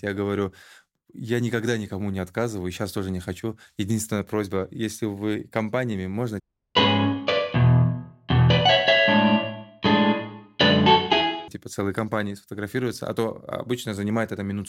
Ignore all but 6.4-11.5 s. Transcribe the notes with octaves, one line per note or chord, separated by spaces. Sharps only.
G#2 G#3 C#4 G#4 B4
B4 D5
E2 B2
E2 B2
B4 D5
F#5
C#5 E5
C#5 E5
A2 G#3 D4
A2 G#3 D4
F#2 D3 G#3 B4 D5
F#4 A4
E4 G#4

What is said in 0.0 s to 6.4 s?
Я говорю, я никогда никому не отказываю, сейчас тоже не хочу. Единственная просьба, если вы компаниями, можно